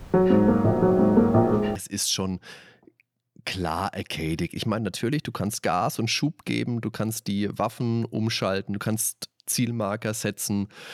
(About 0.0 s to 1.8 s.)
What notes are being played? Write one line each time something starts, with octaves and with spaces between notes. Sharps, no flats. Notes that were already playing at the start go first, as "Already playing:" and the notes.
F#3
G#2
A#3
A#1
F#3
G#2
A#3
A#1
G#3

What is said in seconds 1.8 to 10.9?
es ist schon klar arcadig. Ich meine, natürlich, du kannst Gas und Schub geben, du kannst die Waffen umschalten, du kannst Zielmarker setzen,